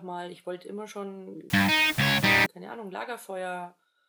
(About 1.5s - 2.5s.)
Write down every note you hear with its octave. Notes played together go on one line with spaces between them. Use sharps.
G2
D#4
C#2 C#5
G3 D#4